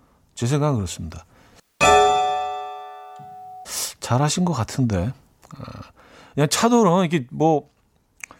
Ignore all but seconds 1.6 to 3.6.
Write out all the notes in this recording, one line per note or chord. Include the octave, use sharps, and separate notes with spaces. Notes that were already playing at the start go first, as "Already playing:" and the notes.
G#4 D5 E5 F#5 A5 D#7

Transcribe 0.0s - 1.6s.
제 생각은 그렇습니다.